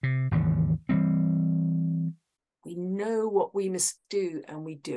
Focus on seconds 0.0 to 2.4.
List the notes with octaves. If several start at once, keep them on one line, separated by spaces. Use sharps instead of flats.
C3
G#1 D#2 C#3 E3
E3 F3 G3 C4